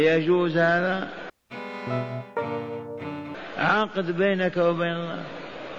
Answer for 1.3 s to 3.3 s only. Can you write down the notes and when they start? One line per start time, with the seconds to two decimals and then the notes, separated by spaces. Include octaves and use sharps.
1.50 G3 G#3 B3
1.87 B2 E5
2.37 G2 A#2 D3 A#4 D5
2.96 F#2 D3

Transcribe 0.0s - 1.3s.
يجوز هذا؟